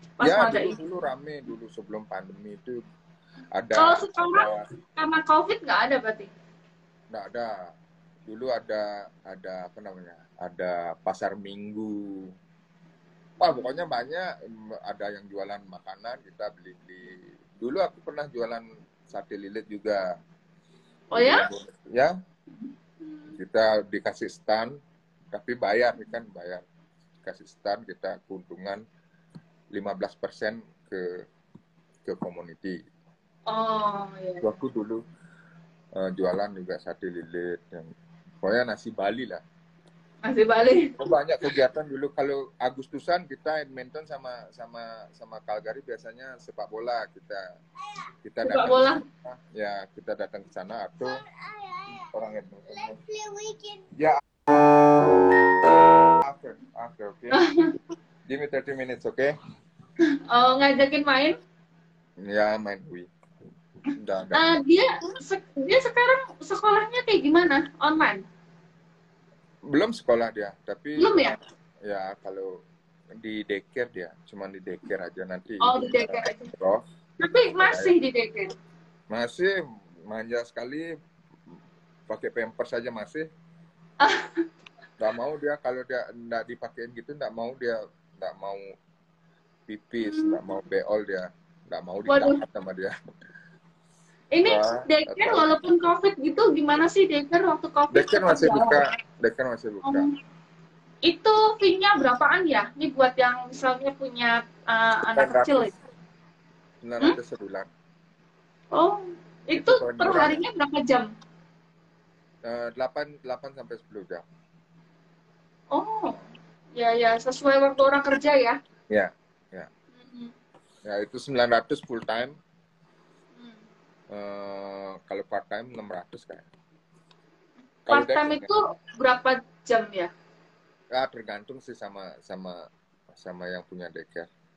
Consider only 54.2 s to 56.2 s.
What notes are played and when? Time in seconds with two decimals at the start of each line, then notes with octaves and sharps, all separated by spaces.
54.48 D3 G5 A5
55.01 F#2
55.29 A#5 A6 A#6
55.63 E2 A#4 A#5 E6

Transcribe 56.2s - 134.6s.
after after oke give me 30 minutes oke Oh, ngajakin main. ya main Wii udah Eh, dia se- dia sekarang sekolahnya kayak gimana? Online? belum sekolah dia tapi Belum ya? Ya kalau di daycare dia cuman di daycare aja nanti Oh, di daycare aja. Prof. Tapi masih di daycare. masih manja sekali pakai pampers saja masih nggak mau dia kalau dia nggak dipakein gitu nggak mau dia nggak mau pipis nggak mau beol dia nggak mau ditahan sama dia Ini Wah, daycare walaupun COVID gitu gimana sih daycare waktu COVID? daycare masih buka daycare masih buka Oh. Itu fee-nya berapaan ya? Ini buat yang misalnya punya uh, anak 900. kecil. ya? 900 sebulan Oh, itu Itu per harinya berapa jam? Eh, 8 8 sampai 10 jam Oh, ya ya sesuai waktu orang kerja ya. ya Hmm. ya itu 900 full time Hmm. Eh, kalau part time 600 kayak Kalau Part time itu berapa jam ya? Ya tergantung sih sama sama sama yang punya daycare